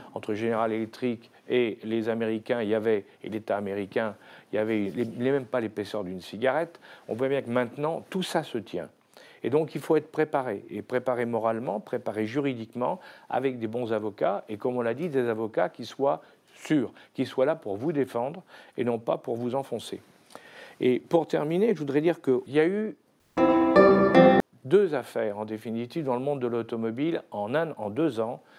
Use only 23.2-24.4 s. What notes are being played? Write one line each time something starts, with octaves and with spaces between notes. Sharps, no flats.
C4 E4
G3 D5
F3 C4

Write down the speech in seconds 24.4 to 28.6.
deux affaires, en définitive, dans le monde de l'automobile en, un, en deux ans